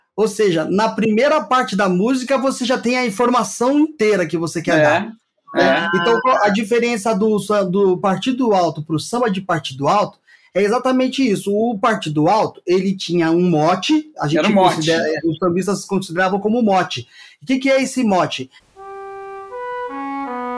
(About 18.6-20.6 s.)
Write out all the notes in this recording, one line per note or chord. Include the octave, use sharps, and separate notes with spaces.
G4
B4
C#4
B3